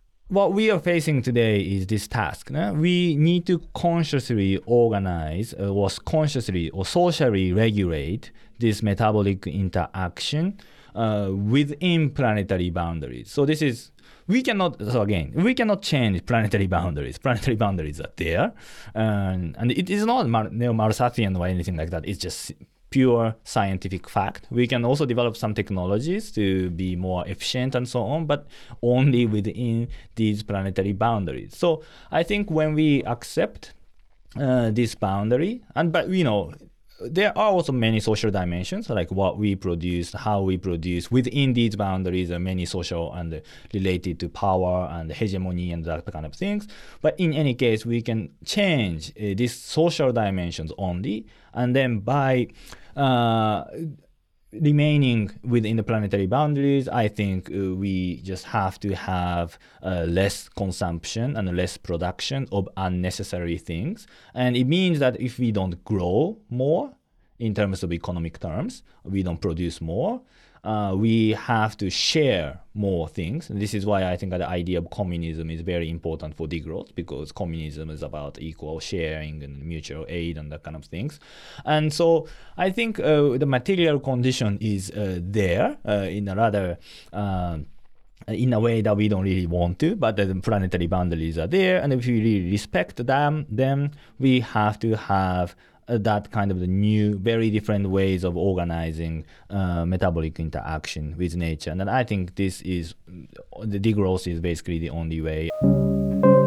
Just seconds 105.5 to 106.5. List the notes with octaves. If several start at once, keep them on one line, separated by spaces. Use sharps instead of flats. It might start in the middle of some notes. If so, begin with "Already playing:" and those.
Already playing: D#5
C#2 C#3 G3 C#4
C#3 G3 C#4 C5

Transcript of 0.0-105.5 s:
what we are facing today is this task. No? We need to consciously organize uh, or consciously or socially regulate this metabolic interaction uh, within planetary boundaries. So this is we cannot. So again, we cannot change planetary boundaries. Planetary boundaries are there, and, and it is not neo-Malthusian or anything like that. It's just pure scientific fact. We can also develop some technologies to be more efficient and so on, but only within these planetary boundaries. So I think when we accept uh, this boundary, and but you know, there are also many social dimensions, like what we produce, how we produce. Within these boundaries are many social and related to power and hegemony and that kind of things. But in any case, we can change uh, these social dimensions only, and then by remaining within the planetary boundaries, I think uh, we just have to have uh, less consumption and less production of unnecessary things. And it means that if we don't grow more in terms of economic terms, we don't produce more, uh, we have to share more things. And this is why I think the idea of communism is very important for degrowth because communism is about equal sharing and mutual aid and that kind of things. And so I think uh, the material condition is uh, there uh, in a rather uh, in a way that we don't really want to, but the planetary boundaries are there, and if we really respect them, then we have to have that kind of the new, very different ways of organizing uh, metabolic interaction with nature. And I think this is the degrowth is basically the only way.